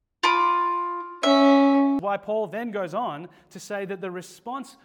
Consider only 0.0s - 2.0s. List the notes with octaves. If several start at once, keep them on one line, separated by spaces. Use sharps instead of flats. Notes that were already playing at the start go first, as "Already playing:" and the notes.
F4 B5 D6
C#4 E5